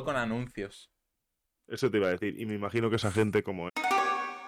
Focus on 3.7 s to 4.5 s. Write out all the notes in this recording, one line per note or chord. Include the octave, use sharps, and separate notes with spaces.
D#4
F#5
G4
C#5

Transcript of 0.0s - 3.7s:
con anuncios? Eso te iba a decir. Y me imagino que esa gente, como